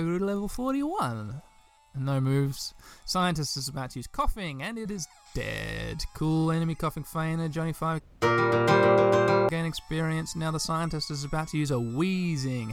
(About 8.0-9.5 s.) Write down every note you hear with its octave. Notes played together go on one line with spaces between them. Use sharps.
A#2 A#4
G3
A#2
G3 C5
A#2
A#2
A#2 C5
G3